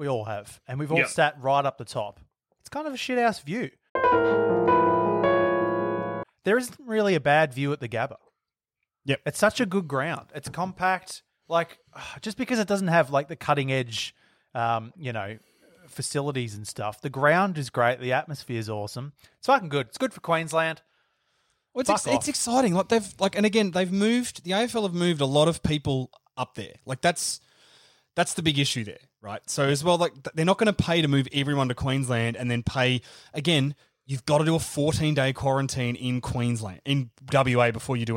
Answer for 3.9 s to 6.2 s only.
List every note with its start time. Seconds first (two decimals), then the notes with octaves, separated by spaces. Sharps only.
3.95 C5
4.04 B4
4.12 A2 A#4
4.31 G#3
4.49 F3
4.67 A2 B4
4.86 A2
5.05 G#3
5.23 F3 C#5
5.42 A2
5.60 A2
5.79 G#3
5.98 F3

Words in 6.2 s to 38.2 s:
There isn't really a bad view at the Gabba. Yep. It's such a good ground. It's compact. Like just because it doesn't have like the cutting edge, um, you know, facilities and stuff, the ground is great. The atmosphere is awesome. It's fucking good. It's good for Queensland. Well, it's, Fuck ex- off. it's exciting. Like they've like, and again, they've moved. The AFL have moved a lot of people up there. Like that's that's the big issue there, right? So as well, like th- they're not going to pay to move everyone to Queensland and then pay again. You've got to do a 14 day quarantine in Queensland, in WA before you do